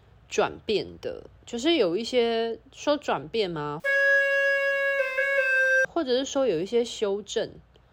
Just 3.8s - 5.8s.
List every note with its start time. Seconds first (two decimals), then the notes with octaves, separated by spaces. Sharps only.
3.84 C#5
4.99 C5
5.18 C#5
5.37 C5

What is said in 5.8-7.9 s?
或者是说有一些修正？